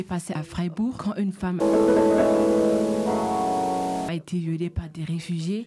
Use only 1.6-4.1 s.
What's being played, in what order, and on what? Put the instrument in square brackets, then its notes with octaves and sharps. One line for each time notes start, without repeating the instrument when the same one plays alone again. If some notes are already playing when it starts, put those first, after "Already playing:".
Already playing: [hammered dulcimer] A2 E3 G#3 [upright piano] A4 C#5
[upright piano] A4 C#5
B4
A4 C#5
D#5
[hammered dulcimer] A2 E3 G#3 [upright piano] C#5 E5
[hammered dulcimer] F#2 C#3 F#3 A3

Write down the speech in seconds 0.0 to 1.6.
passée à Freiburg quand une femme